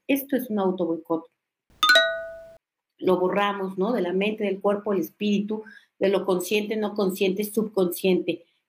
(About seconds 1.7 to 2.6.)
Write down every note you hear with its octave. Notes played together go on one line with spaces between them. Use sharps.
D#6
F#6
E5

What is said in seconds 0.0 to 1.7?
Esto es un auto boicot.